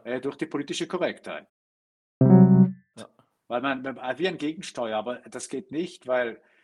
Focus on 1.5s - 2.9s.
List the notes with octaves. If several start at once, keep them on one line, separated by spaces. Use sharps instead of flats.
C3 F#3 G3